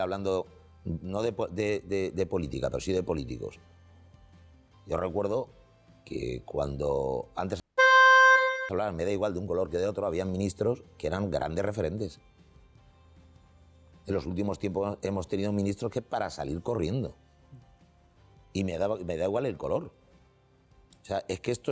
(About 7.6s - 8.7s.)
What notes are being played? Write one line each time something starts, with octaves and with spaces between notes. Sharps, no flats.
C5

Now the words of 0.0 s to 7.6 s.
hablando no de, de, política, pero sí de políticos. Yo recuerdo que cuando antes